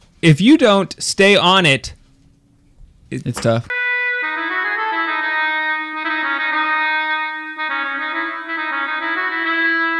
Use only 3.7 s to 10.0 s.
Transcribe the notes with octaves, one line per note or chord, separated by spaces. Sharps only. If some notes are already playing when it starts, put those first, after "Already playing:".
Already playing: B4
D#4
E4
F#4
G#4
A4
E4
D#4
D#4
D#4
E4
D#4
C#4
D#4
D#4
D#4
C#4
C#4
D#4
E4
E4
D#4
C#4
D#4
E4
F#4
E4
E4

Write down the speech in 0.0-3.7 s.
if you don't stay on it, it's tough.